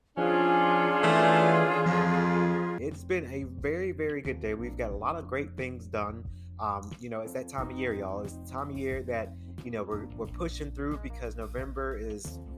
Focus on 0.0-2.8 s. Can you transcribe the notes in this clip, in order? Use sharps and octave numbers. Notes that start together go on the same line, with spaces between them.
F3 C#4 D4 F4 G#4
E3 A3
F2 F3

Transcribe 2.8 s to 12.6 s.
It's been a very, very good day. We've got a lot of great things done. Um, you know, it's that time of year, y'all. It's the time of year that you know we're, we're pushing through because November is